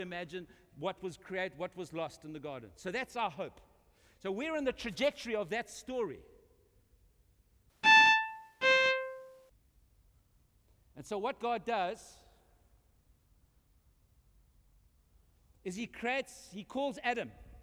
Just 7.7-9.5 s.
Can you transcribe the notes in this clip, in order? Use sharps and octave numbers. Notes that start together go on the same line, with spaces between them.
A5
C5